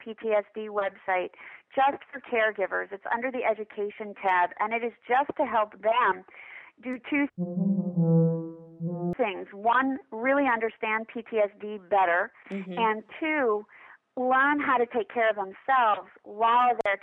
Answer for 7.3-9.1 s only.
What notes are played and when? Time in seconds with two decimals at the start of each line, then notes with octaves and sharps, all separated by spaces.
7.37 F3
7.56 G3
7.75 F3
7.93 E3
8.79 E3
8.87 F3